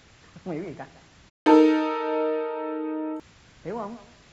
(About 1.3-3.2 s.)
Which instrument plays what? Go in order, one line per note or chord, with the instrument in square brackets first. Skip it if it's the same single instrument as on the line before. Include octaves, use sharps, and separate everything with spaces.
[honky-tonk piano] D#4 A4 A#4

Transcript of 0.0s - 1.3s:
Không hiểu gì cả.